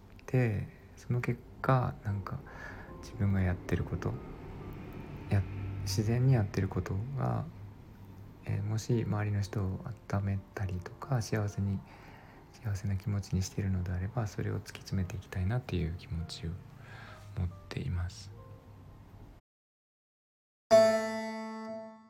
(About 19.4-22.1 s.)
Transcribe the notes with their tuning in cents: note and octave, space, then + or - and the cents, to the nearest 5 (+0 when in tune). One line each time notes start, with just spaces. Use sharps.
A3 +5